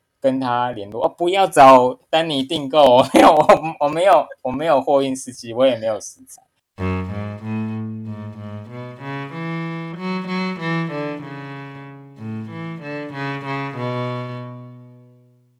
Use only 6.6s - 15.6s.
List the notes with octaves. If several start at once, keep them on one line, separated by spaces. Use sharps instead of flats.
F#2
G#2
A2
G#2
G#2
B2
C#3
E3
F#3
F#3
E3
D3
C#3
A2
E3
D3
C#3
C#3
B2